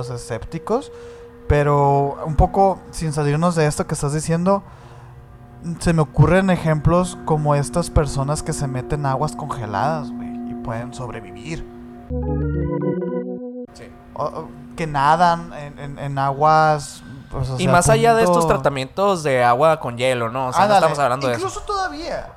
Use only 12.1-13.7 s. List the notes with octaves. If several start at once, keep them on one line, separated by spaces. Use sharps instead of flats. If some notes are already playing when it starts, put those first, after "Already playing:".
Already playing: D2 B3
G#4
D3
A#4
F3
B4
F#3 B4
B4
B3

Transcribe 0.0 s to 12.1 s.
los escépticos. Pero un poco sin salirnos de esto que estás diciendo, se me ocurren ejemplos como estas personas que se meten aguas congeladas, güey, y pueden sobrevivir.